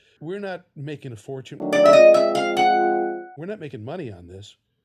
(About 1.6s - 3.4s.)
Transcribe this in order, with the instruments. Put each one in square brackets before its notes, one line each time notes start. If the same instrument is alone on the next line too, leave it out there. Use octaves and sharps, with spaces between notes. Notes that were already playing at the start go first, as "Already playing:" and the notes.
Already playing: [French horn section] D#3 F#3 A3 D4
[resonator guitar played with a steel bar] D5
E5
[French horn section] F3 G#3 C4 F4 [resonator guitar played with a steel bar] D#5
[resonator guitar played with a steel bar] E5
F5
F#5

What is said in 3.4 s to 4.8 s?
We're not making money on this.